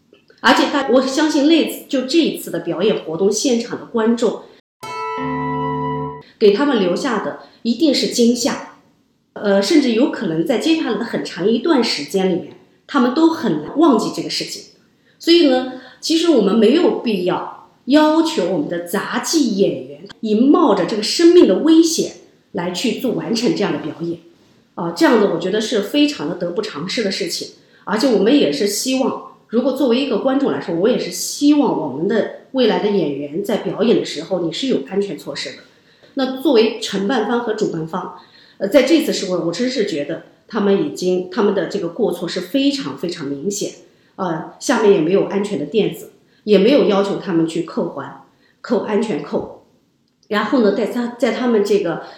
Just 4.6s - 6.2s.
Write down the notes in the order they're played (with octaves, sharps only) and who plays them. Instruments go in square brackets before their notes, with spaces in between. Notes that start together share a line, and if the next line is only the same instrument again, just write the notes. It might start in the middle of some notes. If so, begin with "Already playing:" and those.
[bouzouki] A4 [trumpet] B5
[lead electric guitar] D2 C4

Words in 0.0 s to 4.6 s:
而且大我相信那次就这一次的表演活动现场的观众